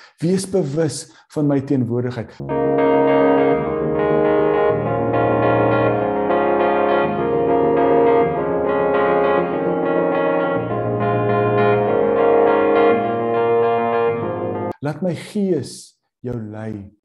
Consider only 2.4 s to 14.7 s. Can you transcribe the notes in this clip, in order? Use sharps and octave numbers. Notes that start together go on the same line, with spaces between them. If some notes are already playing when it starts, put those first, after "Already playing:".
Already playing: C#2
C#3 A#3 D#4
C#2
C#3 A#3 D#4
C#2
C#3 A#3 D#4
C#2
C#3 A#3 D#4
D#2
D#3 G#3
D#2
D#3 G#3
D#2
D#3 G#3
D#2
D#3 G#3
A#1
G#2 D#3 C#4 F4
A#1
G#2 D#3 C#4 F4
A#1
G#2 D#3 C#4 F4
A#1
G#2 D#3 C#4 F4
G#2
F3 C#4 F4
G#2
F3 C#4 F4
G#2
F3 C#4 F4
G#2
F3 C#4 F4
D#2
C#3 F3 A#3
D#2
C#3 F3 A#3
D#2
C#3 F3 A#3
D#2
C#3 F3 A#3
F2
F3 G#3 C#4
F2
F3 G#3 C#4
F2
F3 G#3 C#4
F2
F3 G#3 C#4
F2
D#3 C#4
F2
D#3 C#4
F2
D#3 C#4
F2
D#3 C#4
A#1
G#2 G#3 F4
A#1
G#2 G#3 F4
A#1
G#2 G#3 F4
A#1
G#2 G#3 F4
G#2
D#3 A#3 C#4 F4
G#2
D#3 A#3 C#4 F4
G#2
D#3 A#3 C#4 F4
G#2
D#3 A#3 C#4 F4
A#2
A#3 F4
A#2
A#3 F4
A#2
A#3 F4
A#2
A#3 F4
G#1
G#2 F3
G#1
F3